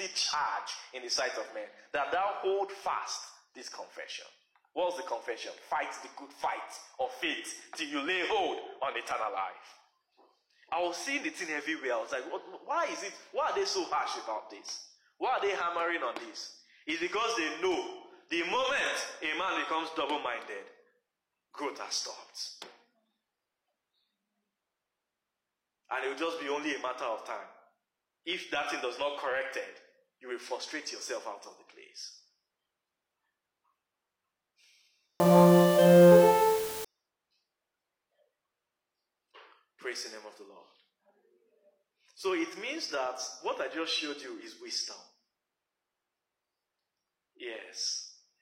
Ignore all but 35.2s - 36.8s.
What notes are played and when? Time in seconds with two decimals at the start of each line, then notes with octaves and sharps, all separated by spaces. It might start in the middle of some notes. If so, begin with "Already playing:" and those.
Already playing: F3 D5
35.79 F3 C5
36.11 A4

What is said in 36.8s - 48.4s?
Praise the name of the Lord. So it means that what I just showed you is wisdom. Yes.